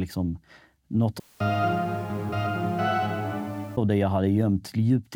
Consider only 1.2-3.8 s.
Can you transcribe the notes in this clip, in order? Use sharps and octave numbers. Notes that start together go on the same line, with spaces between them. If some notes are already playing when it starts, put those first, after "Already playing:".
G#2 D#5 F5
F3
G#3
G#2
G#2 D#5 F5
F3
G#3 E5 F#5
G#2
D4